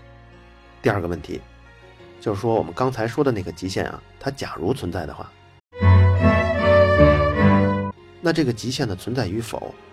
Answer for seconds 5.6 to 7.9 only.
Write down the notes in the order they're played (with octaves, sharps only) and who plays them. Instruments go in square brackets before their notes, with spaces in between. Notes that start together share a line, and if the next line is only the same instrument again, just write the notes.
[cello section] F#2 F#3 A3 B4
E2 B2 A3 E5
F#2 F#3 A3 D5
D2 D3 A3
G2 D3 A3 B4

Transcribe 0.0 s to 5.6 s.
第二个问题。就是说，我们刚才说的那个极限啊，它假如存在的话，